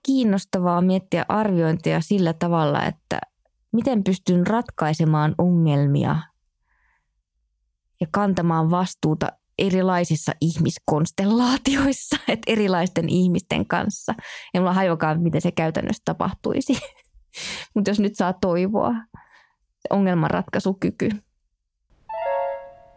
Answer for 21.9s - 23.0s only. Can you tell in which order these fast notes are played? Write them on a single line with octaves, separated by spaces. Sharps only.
A5 E5 A#5 F5 C#5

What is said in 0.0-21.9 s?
kiinnostavaa miettiä arviointia sillä tavalla, että miten pystyn ratkaisemaan ongelmia ja kantamaan vastuuta erilaisissa ihmiskonstellaatioissa, että erilaisten ihmisten kanssa. Ja mulla hajokaan, miten se käytännössä tapahtuisi. Mutta jos nyt saa toivoa, ongelmanratkaisukyky,